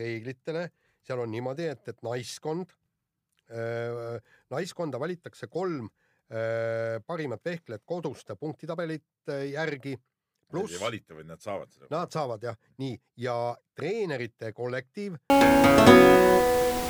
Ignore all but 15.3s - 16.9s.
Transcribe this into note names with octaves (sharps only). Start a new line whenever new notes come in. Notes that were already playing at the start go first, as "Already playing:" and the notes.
Already playing: C#4
E2
C#3
A3
F#3 B3